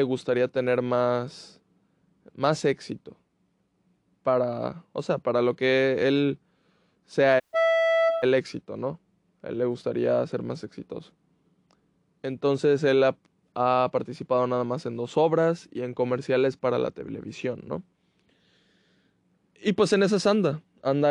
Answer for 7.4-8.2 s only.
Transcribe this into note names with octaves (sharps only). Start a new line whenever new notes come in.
E5